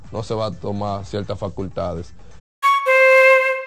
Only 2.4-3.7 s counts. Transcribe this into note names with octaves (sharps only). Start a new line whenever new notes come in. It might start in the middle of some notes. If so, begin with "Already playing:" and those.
C#6
C5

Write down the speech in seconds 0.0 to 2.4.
no se va a tomar ciertas facultades.